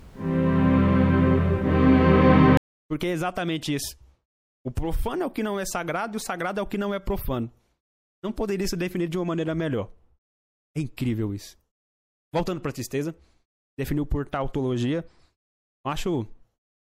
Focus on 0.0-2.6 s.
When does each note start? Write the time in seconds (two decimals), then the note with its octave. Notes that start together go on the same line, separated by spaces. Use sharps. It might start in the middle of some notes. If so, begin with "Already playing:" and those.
0.17 F2 C3 E3 G3 C4
1.63 E2 C3 D#3 G3 C4